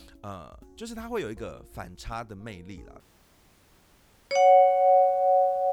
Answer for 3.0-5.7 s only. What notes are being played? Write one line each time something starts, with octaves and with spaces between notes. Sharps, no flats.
C#5 F#5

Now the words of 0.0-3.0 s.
呃，就是它会有一个反差的魅力啦。